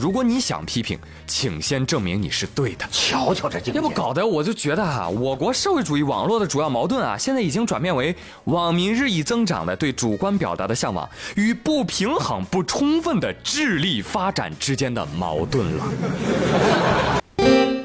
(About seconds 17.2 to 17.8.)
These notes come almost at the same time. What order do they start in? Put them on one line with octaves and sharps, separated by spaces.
G4 A#3 C4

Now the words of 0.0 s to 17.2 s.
如果你想批评，请先证明你是对的。瞧瞧这境界，要不搞得我就觉得哈，我国社会主义网络的主要矛盾啊，现在已经转变为网民日益增长的对主观表达的向往与不平衡、不充分的智力发展之间的矛盾了。